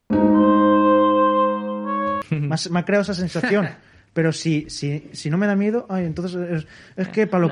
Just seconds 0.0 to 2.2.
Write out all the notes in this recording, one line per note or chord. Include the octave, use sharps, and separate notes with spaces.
G#2 D#4
C5
C#5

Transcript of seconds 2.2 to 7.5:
me, has- me ha creado esa sensación. Pero si, si, si no me da miedo, ay, entonces es, es que para lo